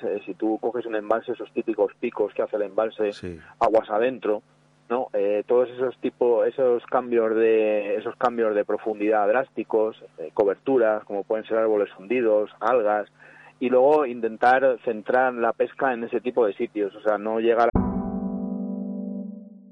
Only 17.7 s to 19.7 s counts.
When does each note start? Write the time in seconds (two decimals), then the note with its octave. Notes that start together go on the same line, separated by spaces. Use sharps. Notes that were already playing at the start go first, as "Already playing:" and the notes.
17.75 F#3 G3 A3 B3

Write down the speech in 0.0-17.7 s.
Eh, si tú coges un embalse, esos típicos picos que hace el embalse, aguas adentro, ¿no? todos esos tipos, esos cambios de, esos cambios de profundidad drásticos, coberturas, como pueden ser árboles hundidos, algas, y luego intentar centrar la pesca en ese tipo de sitios, o sea, no llegar